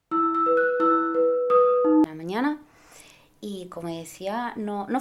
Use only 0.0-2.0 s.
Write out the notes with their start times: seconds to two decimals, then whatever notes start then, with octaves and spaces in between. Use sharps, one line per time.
0.11 E4 E6
0.35 E6
0.46 B4
0.57 F#6
0.80 E4 E6
1.15 B4
1.50 B4 D#6
1.85 D#4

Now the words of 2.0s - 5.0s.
la mañana y, como decía, no, no